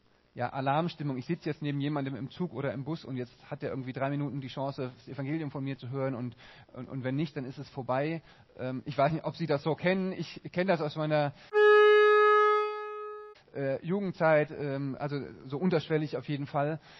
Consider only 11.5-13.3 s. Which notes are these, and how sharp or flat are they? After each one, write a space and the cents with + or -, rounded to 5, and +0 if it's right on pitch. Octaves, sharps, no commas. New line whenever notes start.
G#4 +25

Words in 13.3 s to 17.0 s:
äh, Jugendzeit, ähm, also so unterschwellig auf jeden Fall.